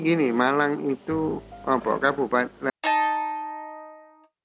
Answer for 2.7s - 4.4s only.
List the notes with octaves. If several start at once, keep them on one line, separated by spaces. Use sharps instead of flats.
D#4 D#5 A5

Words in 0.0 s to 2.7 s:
gini, Malang itu apa kabupaten?